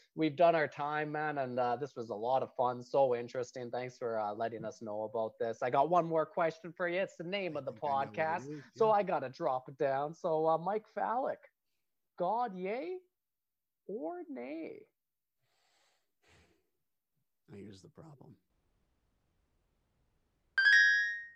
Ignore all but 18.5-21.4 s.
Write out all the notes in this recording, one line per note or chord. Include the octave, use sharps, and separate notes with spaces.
G6
G#6
A#6